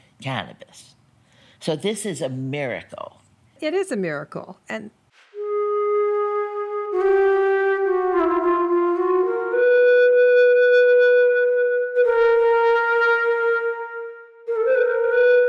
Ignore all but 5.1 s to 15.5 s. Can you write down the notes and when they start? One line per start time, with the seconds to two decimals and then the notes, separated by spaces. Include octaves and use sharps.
5.34 G#4
6.92 F#4
7.01 G4
7.85 F#4
8.13 F4
8.20 E4
8.28 F4
8.41 F4
8.69 F4
8.97 F#4
9.25 A#4
9.52 B4
11.96 B4
12.05 A#4
14.47 A#4
14.56 A4
14.66 C5
14.75 B4
14.85 A#4
15.12 B4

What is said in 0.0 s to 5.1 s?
cannabis. So, this is a miracle. It is a miracle. And